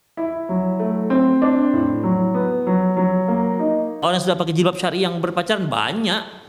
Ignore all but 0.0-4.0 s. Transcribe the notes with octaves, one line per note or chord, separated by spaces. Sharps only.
E4
F#3
A3
C4
D4
A2
F#3
B3
F#3
F#3
A#3
D#4